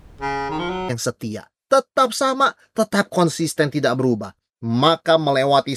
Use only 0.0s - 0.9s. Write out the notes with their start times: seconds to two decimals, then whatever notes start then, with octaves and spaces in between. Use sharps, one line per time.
0.21 C#3
0.50 D#3
0.59 F3
0.70 F#3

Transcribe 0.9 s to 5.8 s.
yang setia. Tetap sama, tetap konsisten tidak berubah. Maka melewati